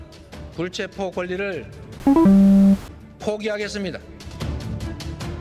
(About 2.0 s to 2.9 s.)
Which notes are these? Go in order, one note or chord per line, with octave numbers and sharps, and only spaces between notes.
C#4
E4
G3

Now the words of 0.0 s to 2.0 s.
불체포 권리를